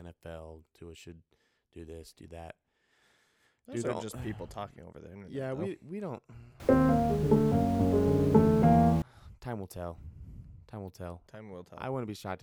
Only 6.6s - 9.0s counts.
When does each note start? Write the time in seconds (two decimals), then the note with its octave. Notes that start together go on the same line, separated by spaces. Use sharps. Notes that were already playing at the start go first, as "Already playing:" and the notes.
6.69 D#2 C4
6.89 A#3
6.96 D#2
7.10 G#3
7.23 D3
7.31 A3
7.51 F#2 A#3
7.79 F#2
7.92 G#3
8.08 D3
8.34 E2 A3
8.62 E2 A#3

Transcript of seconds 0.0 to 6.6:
NFL. Tua should do this, do that. Those Dude, are just people talking over the internet. Yeah, though. we we don't.